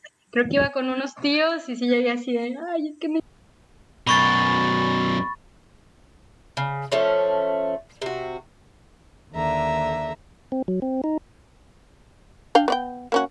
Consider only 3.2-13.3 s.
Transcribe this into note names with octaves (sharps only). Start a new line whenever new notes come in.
F#2 B2 B5 C#6 A6
C#3
F3 A3 C#4
C3 F#4
D#2 D3 E5 A#5
C4
F#3
C4
D#4
D4 F5 G5
B3 D5 G5
A#3 C#4 F#4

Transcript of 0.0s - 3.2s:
creo que iba con unos tíos y sí llegué así de, ay, es que me